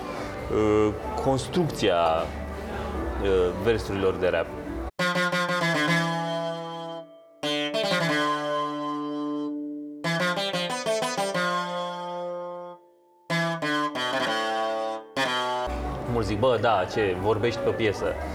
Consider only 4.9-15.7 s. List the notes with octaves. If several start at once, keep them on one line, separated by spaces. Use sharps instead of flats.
F3
F3
F3
F3
E3
D3
E3
D3
A3
G3
F3
E3
D3
E3
F3
G3
F3
B3
A3
B3
G3
F3
E3
D3
B2
C3
B2
A2
C3
B2